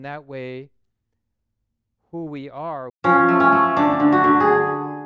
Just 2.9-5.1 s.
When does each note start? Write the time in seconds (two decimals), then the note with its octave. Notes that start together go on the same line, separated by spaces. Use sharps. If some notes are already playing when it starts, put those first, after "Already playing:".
3.04 F3 C#4
3.29 A3
3.40 C#4
3.52 A3
3.77 D3 D4
4.00 D3
4.12 F#4
4.24 D3
4.40 G#4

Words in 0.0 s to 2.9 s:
that way, who we are,